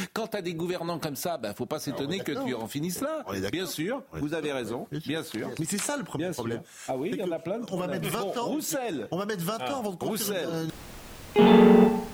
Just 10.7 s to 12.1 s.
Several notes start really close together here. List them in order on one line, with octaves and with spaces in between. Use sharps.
G#4 A#3 F#3 G3 A4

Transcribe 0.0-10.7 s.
Quand tu as des gouvernants comme ça, ben faut pas s'étonner que tu en finisses là. On est d'accord. Bien sûr, vous avez raison, bien sûr. Mais c'est ça le premier Bien sûr. Ah oui, il y en a plein de On va mettre 20 Bon, ans. Roussel. On va mettre 20 ans avant de construire Roussel.